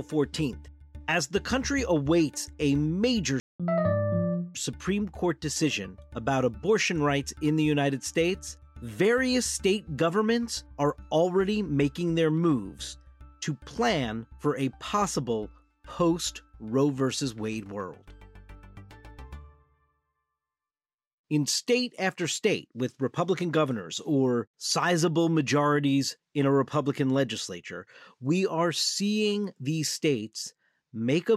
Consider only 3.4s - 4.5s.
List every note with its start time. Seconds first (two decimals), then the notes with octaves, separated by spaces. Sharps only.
3.60 F3
3.68 E5
3.78 D#5
3.85 G#2 D5
4.12 F3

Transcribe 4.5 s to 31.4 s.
Supreme Court decision about abortion rights in the United States, various state governments are already making their moves to plan for a possible post Roe v. Wade world. In state after state with Republican governors or sizable majorities in a Republican legislature, we are seeing these states make a